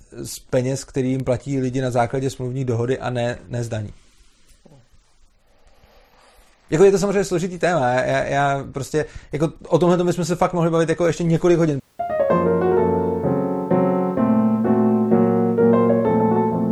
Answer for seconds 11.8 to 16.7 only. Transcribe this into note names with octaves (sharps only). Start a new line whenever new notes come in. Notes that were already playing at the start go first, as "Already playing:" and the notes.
F5
D#5
C#5
F#2 F3 A#3 C5
A#4
F#4
A#4
F#2 F3 A#3 A4
C#3 F#3 C4
C#3 F#3 C4
A#2 A3 C4
A#2 A3 C4 F#4
A#2 F#3 A#3
A#2 F#3 A#3 A#4
C5
C#5
A#2 F3 A3 C4 A4
A4
F#4
A4
A#2 F3 A3 C4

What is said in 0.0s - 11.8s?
z peněz, který jim platí lidi na základě smluvní dohody a ne, ne zdaní. Jako je to samozřejmě složitý téma. Já, já prostě, jako o tomhle bychom se fakt mohli bavit jako ještě několik hodin,